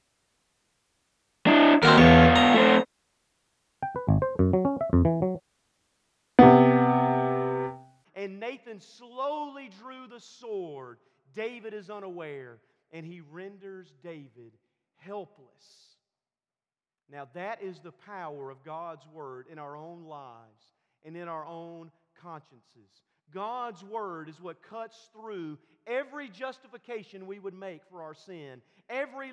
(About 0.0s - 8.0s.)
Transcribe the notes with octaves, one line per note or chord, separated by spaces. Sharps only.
D4 E4
D#2 C4 F#4 A#4
E2 B3 F4 C#5
A#5
A3 C4
G5
B4
G#1
C5
F#2
F#3
C#4
E5
F2
E3
F#3
C3 B3